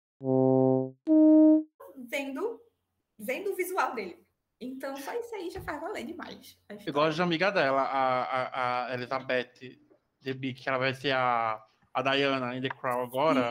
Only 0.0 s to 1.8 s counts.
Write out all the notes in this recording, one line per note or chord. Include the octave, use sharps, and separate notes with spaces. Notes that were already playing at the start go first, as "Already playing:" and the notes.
C3
D#4